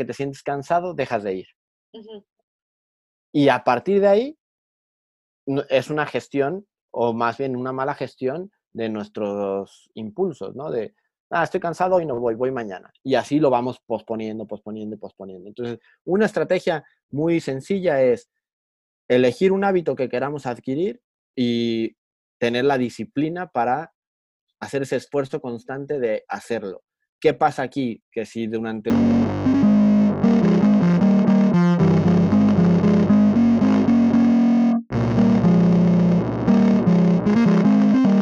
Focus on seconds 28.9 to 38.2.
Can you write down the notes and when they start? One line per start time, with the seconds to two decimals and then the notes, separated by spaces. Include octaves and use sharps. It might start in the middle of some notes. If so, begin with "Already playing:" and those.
Already playing: G1 G2 A#3 C#4
29.46 C4
29.54 C#4
29.63 G#3 C4
30.23 G3 A#3
30.43 F3 G#3
30.62 G#3 C4
30.82 F3
31.01 G3 A#3
31.27 G3 A#3
31.54 F3
31.79 G1 G2 E3 G3
32.05 F3 G#3
32.32 G#3 C4
32.57 F3 G#3
32.83 F3 G#3
33.09 G#3 C4
33.36 A#3 C#4
33.61 G#3 C4
33.88 A#3 C#4
34.13 A#3 C#4
34.91 C2 A#2
35.17 G3 A#3
35.44 F3 G#3
36.48 G3 A#3
36.87 F3 G#3
37.26 G#3
37.36 A#3
37.46 F3 G#3
37.65 G#3 C4
37.94 C4
38.04 G3 A#3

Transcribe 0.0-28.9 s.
te sientes cansado, dejas de ir. Y a partir de ahí, es una gestión, o más bien una mala gestión de nuestros impulsos, ¿no? De, ah, estoy cansado y no voy, voy mañana. Y así lo vamos posponiendo, posponiendo, posponiendo. Entonces, una estrategia muy sencilla es elegir un hábito que queramos adquirir y tener la disciplina para hacer ese esfuerzo constante de hacerlo. ¿Qué pasa aquí? Que si durante